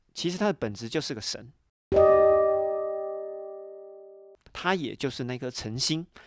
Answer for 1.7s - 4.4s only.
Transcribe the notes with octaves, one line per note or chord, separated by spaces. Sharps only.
G4 D5 D#5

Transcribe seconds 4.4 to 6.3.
他也就是那颗晨星，